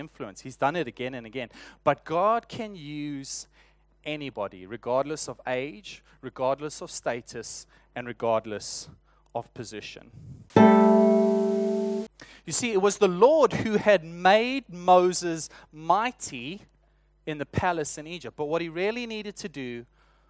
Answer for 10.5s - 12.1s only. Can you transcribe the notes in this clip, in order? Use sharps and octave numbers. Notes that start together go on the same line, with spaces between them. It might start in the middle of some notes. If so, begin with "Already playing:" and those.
G3 A3 A4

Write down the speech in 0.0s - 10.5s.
influence. He's done it again and again. But God can use anybody, regardless of age, regardless of status, and regardless of position.